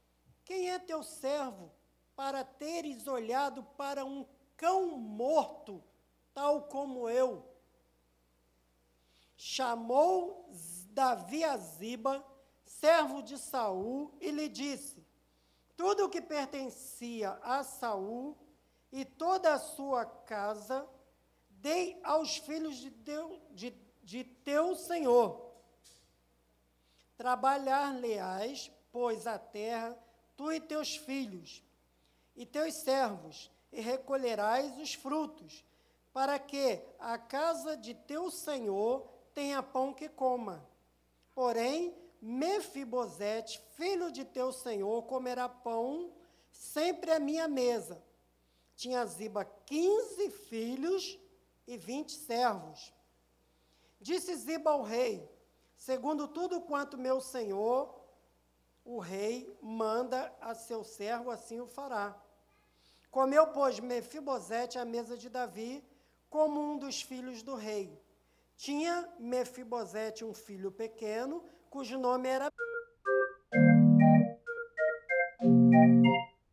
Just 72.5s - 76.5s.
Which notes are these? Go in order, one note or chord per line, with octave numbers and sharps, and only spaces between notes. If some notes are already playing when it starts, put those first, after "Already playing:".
A#4
G4 C5
D#3 G3 A#3 C5 F5
D#5 G5
A#4
A#4 D#5
C5 F5
C3 F3 A#3
D#5 G5
F5 A#5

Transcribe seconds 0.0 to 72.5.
Quem é teu servo para teres olhado para um cão morto, tal como eu? Chamou Davi a Ziba, servo de Saul, e lhe disse: Tudo o que pertencia a Saul e toda a sua casa dei aos filhos de, teu, de, de teu Senhor. Trabalhar leais, pois, a terra, tu e teus filhos, e teus servos, e recolherás os frutos, para que a casa de teu Senhor tenha pão que coma. Porém, Mefibosete, filho de teu senhor, comerá pão sempre à minha mesa. Tinha Ziba quinze filhos e vinte servos. Disse Ziba ao rei: Segundo tudo quanto meu senhor, o rei, manda a seu servo, assim o fará. Comeu, pois, Mefibosete à mesa de Davi, como um dos filhos do rei. Tinha Mefibosete um filho pequeno, cujo nome era